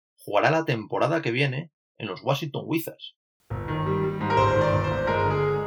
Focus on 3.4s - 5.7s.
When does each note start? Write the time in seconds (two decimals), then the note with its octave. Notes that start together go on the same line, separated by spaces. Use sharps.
3.50 G1
3.68 D#3
3.86 G3
4.03 G3
4.21 G#2
4.30 A#4
4.37 G1 C5
4.55 D#3
4.61 D5
4.72 G1
4.84 C5
4.91 G1
5.07 G#3 A#4
5.25 D3
5.30 G#4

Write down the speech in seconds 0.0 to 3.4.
jugará la temporada que viene en los Washington Wizards